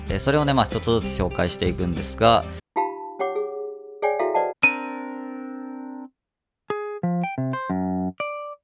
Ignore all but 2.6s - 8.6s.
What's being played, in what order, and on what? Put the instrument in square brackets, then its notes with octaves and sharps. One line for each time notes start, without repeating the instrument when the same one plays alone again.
[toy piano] D#4 F4 G4 F5 A5 B5
C#4 G4 C#5 F#5 D6
G#4
G#4 C#5 D5 G5 G#5
E4 F#4 A4 E5 F5
B4 C5 D5 D#5 F#5 A5
[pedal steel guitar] C4 D4 A#4 [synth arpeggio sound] D#7
[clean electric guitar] G#4
F3
G5
C3
C5
F#2
D5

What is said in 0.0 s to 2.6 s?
それをね、まあ、一つずつ紹介していくんですが、